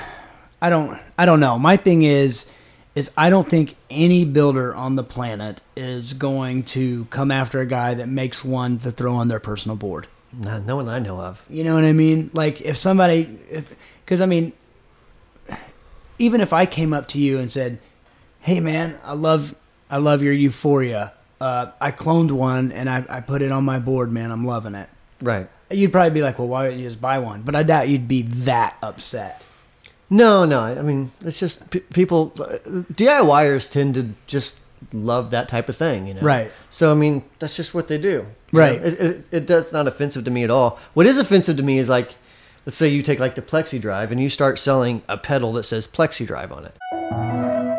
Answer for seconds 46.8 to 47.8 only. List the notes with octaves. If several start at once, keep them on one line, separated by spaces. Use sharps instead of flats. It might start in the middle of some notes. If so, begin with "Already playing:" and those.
Already playing: F#5
E4
A#2
F#5
B3 E5
D#5
B3
E5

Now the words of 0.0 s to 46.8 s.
I don't, I don't know. My thing is, is I don't think any builder on the planet is going to come after a guy that makes one to throw on their personal board. Not, no one I know of. You know what I mean? Like if somebody, because I mean, even if I came up to you and said, "Hey, man, I love, I love your Euphoria. Uh, I cloned one and I, I put it on my board, man. I'm loving it." Right. You'd probably be like, "Well, why don't you just buy one?" But I doubt you'd be that upset. No, no. I mean, it's just p- people. Uh, DIYers tend to just love that type of thing, you know. Right. So I mean, that's just what they do. Right. It, it, it that's not offensive to me at all. What is offensive to me is like, let's say you take like the Plexi Drive and you start selling a pedal that says Plexi Drive on it.